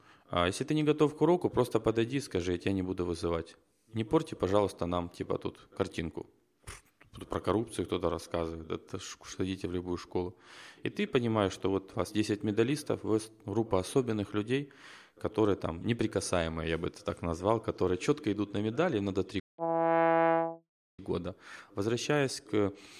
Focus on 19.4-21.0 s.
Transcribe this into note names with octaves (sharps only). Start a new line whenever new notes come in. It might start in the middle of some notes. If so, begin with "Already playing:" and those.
E3